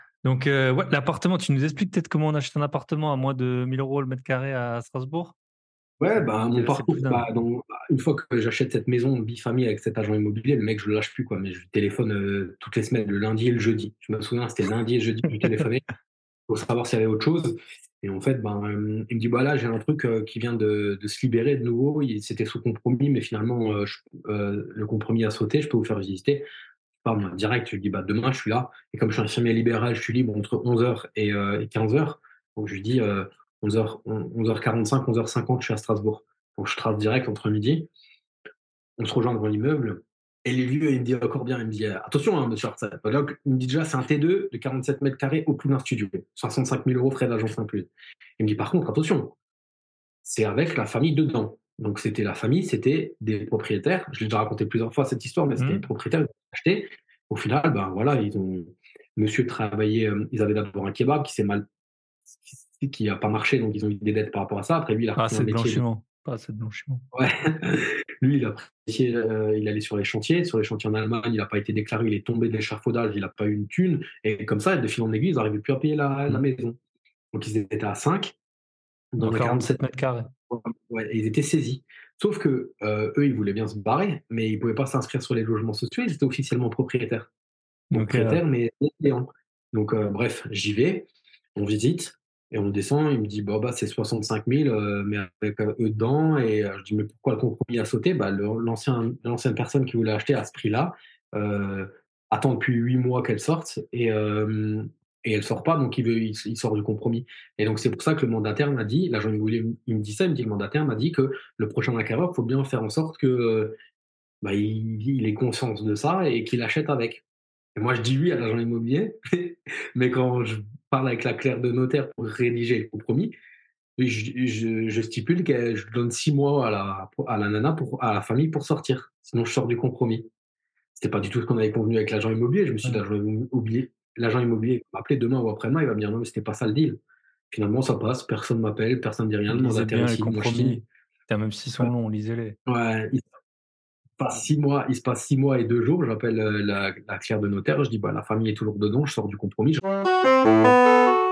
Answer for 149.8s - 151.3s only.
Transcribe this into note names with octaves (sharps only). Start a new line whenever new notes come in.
G3
F#4
C4
A2
B3
A4
F#4